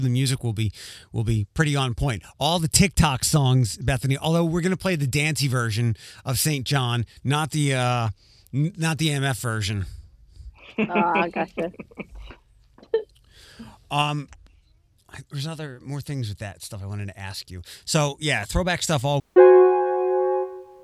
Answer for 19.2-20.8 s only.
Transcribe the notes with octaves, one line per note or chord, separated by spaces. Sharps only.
F#4 C5 G#5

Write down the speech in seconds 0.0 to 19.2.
of the music will be will be pretty on point. All the TikTok songs, Bethany. Although we're going to play the dancey version of St. John, not the uh, n- not the MF version. uh, gotcha Um, I- there's other more things with that stuff I wanted to ask you. So yeah, throwback stuff all